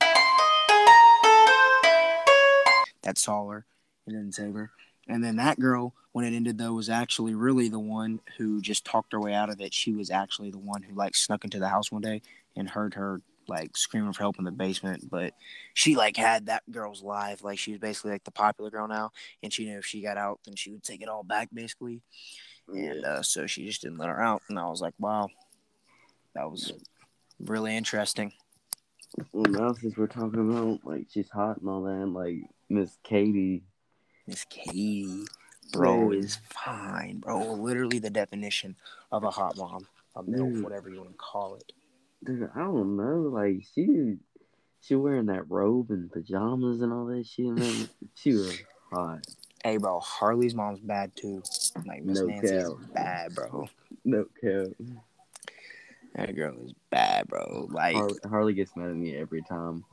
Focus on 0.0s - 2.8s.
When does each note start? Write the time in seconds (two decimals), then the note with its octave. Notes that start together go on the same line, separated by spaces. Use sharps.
0.01 E4
0.15 C6
0.38 D#5
0.69 G#4
0.87 A#5
1.24 A4
1.47 C5
1.83 E4
2.27 C#5
2.66 C6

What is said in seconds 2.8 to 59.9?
that saw her and didn't save her. And then that girl, when it ended though, was actually really the one who just talked her way out of it. She was actually the one who like snuck into the house one day and heard her like screaming for help in the basement. But she like had that girl's life. Like she was basically like the popular girl now, and she knew if she got out, then she would take it all back basically. And uh, so she just didn't let her out. And I was like, wow, that was really interesting. Well, now since we're talking about like she's hot and all that, like Miss Katie. Miss Katie, bro, Yeah. is fine, bro. Literally the definition of a hot mom, a milf, Dude. whatever you want to call it. Dude, I don't know. Like she, she wearing that robe and pajamas and all that shit. Man, she was hot. Hey, bro, Harley's mom's bad too. Like Miss No Nancy's cap. bad, bro. No cap. That girl is bad, bro. Like, Harley, Harley gets mad at me every time.